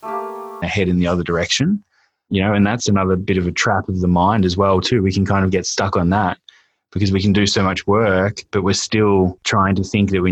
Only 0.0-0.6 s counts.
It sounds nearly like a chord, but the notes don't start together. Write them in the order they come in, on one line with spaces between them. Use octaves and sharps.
A3 G4 A#3